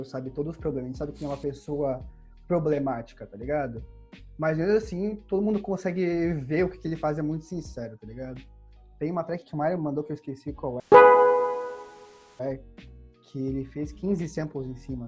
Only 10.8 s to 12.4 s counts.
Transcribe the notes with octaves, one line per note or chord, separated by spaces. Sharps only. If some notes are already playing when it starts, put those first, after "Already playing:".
G#4 B4